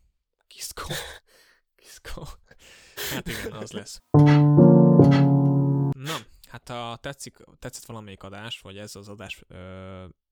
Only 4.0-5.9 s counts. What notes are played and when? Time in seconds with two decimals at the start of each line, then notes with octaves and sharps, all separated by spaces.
4.14 D3
4.57 F3 A#3 C#4
4.99 C#3